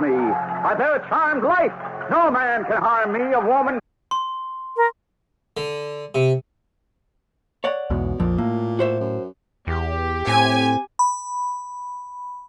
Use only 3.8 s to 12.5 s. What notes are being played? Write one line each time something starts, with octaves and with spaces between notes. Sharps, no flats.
C6
A#4
D3
C3
C#5 D5 F#5
B1 E2 G#2 B2
A#1 F2 A#2 F3
A2 A#3
F#4 C5 E5
F#2
E2 G4
A2 C4 G#5
B5